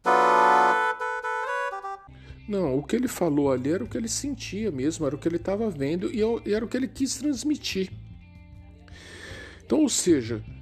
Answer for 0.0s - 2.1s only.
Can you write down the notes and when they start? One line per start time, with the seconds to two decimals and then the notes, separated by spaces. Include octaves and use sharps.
0.05 F#3 B3 D4 F4 A4 B4
1.00 A4 B4
1.23 A4 B4
1.42 C5
1.47 B4 C#5
1.72 G4
1.83 G4